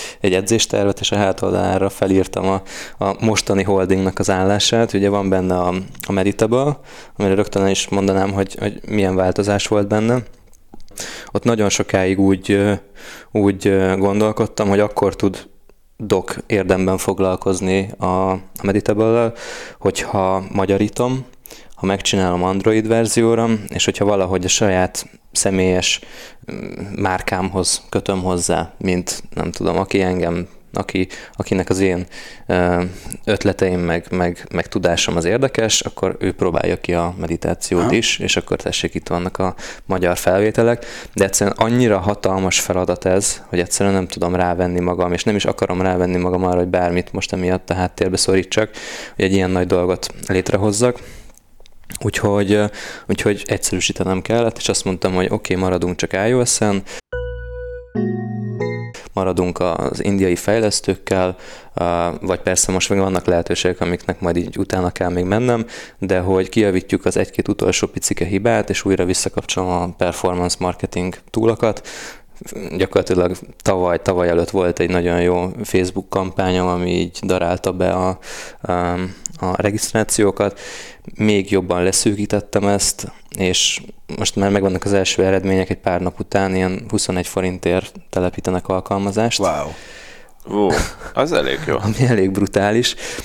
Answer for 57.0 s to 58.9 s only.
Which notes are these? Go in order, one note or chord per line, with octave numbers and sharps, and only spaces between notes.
A#1 B4 F#6
A#2 G#3 F4 F#4 A#6
A#2 F3 G#4 B4 A#6 C7